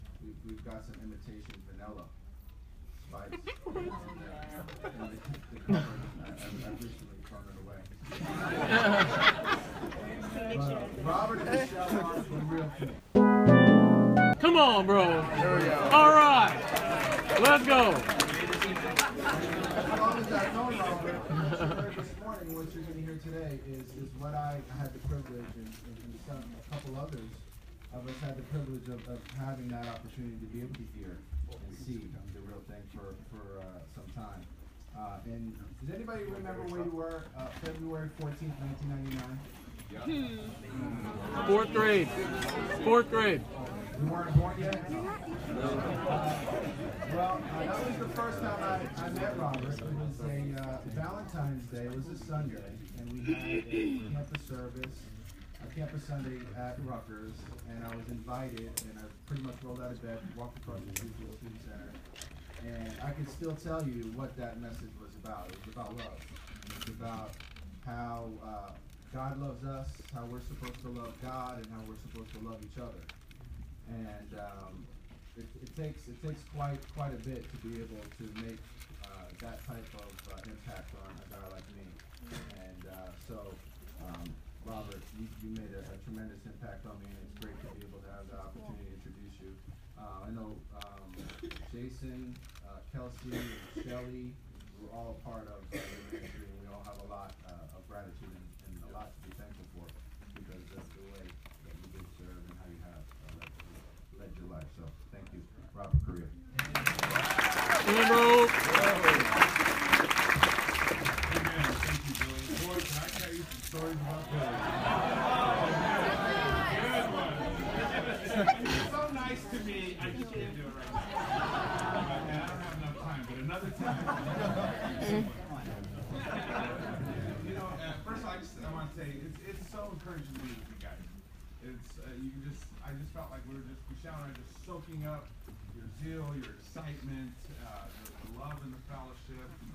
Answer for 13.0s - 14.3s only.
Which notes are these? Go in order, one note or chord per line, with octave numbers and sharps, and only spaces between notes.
G#3 B3 G#4 B4
B2 F3 C4 D5
G#3 A3 D4
F#5